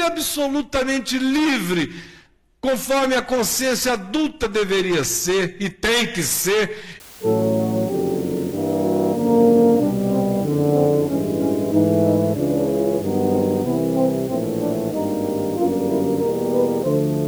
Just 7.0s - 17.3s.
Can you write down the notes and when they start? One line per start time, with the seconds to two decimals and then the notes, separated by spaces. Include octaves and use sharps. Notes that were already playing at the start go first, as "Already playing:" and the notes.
7.23 A1 A2 F#3 A4
7.87 F#1 F2 D3 F#3 G4
8.51 G2 E3 G3 A#3
8.83 F#4
9.15 G#1 F#2 D3 F3 A#3
9.79 C2 B2 G3 D4
10.11 C4
10.43 F#1 F2 D3
10.75 C4
11.07 A1 G2 E3 G#3 C#4
11.39 C#4
11.72 G#2 E3 A3 D#4
12.04 D#4
12.36 C#2 C#3 E3 D4
13.01 G2 D#3 F#3 B3
13.31 C4
13.64 C2 C3 E3 B3
13.96 C4
14.28 A#1 A2 E3 A3 C4
14.61 D4
14.92 G#1 G2 D#3 G3 A#3 D#4
15.56 G1 F#2 D3 G3 A#3 F4
15.88 E4
16.20 E2 B2 G3 A#3 A#4
16.53 B4
16.84 D2 D3 F3 A3 C5